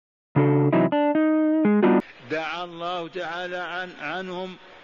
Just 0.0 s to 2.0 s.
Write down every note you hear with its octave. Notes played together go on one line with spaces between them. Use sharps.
C#3 D4 F#4 A4
C3 E3 F#3 D#4 E4
D4
D#4
G#3
G3 B3 D4 D#4 F4 F#4